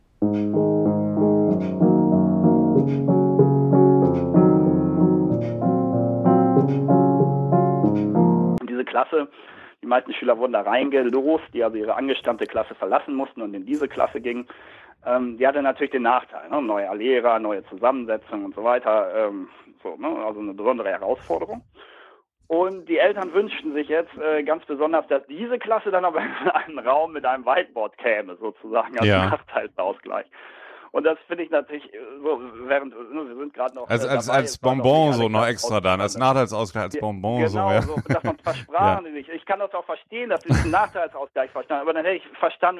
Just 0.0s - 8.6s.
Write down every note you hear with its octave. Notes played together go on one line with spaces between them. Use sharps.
G#2
D#3 G#3
G#2
D#3 G#3
F#2
D#3 F#3 A#3
F#2
D#3 F#3 A#3
C#3
F#3 C#4 F#4
C#3
F#3 C#4 F#4
F2
D#3 F#3
F2
D#3 F#3
A#2
F#3 C4 F4
A#2
F#3 C4 F4
C#3
F#3 C#4 F4
C#3
F#3 C#4 F4
G#2
F3 A#3 F4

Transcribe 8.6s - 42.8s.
Und diese Klasse, die meisten Schüler wurden da reingelost, die also ihre angestammte Klasse verlassen mussten und in diese Klasse gingen. Ähm, die hatte natürlich den Nachteil, ne? neue Lehrer, neue Zusammensetzung und so weiter. Ähm, so, ne? Also eine besondere Herausforderung. Und die Eltern wünschten sich jetzt äh, ganz besonders, dass diese Klasse dann aber in einen Raum mit einem Whiteboard käme, sozusagen als Ja. Nachteilsausgleich. Und das finde ich natürlich äh, so, während wir sind gerade noch. Als, äh, als, dabei, als Bonbon so noch extra dann, als. Nachteilsausgleich, als Bonbon so, genau, ja. so, dass man versprachen nicht. Ich kann das auch verstehen, dass sie diesen Nachteilsausgleich verstanden Aber dann hätte ich verstanden,